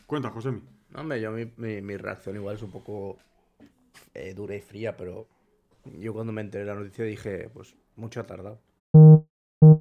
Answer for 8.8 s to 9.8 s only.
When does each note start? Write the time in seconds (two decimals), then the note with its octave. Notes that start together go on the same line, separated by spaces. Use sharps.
8.94 D#3
9.62 D#3